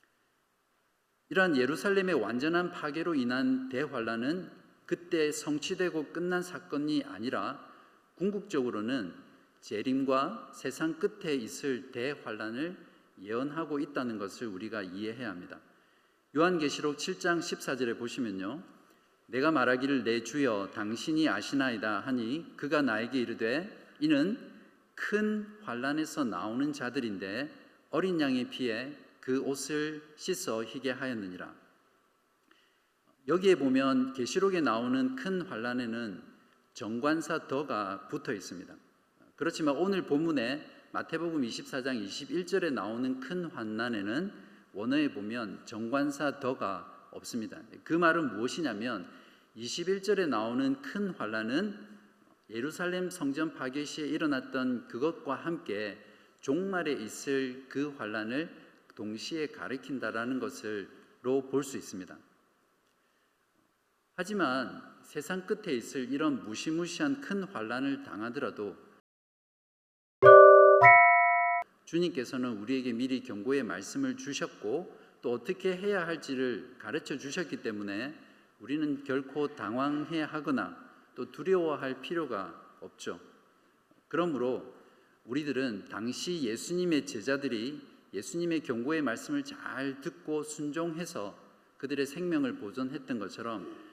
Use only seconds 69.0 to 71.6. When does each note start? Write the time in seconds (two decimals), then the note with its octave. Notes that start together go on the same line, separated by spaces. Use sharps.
70.22 G4 C5 D5 D#5 D6 F#6
70.81 F5 B5 E6 A#6 B6 C#7